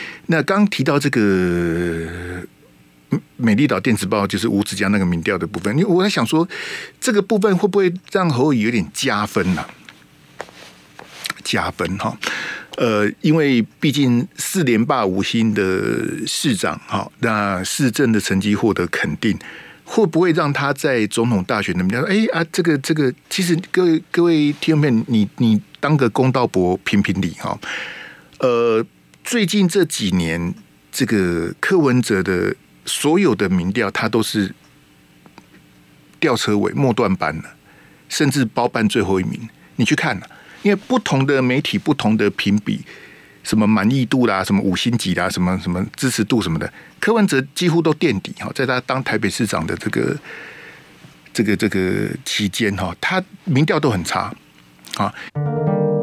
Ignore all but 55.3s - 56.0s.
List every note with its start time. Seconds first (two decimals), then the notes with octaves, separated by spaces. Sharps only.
55.35 D3
55.46 A#3
55.56 D#3
55.67 G3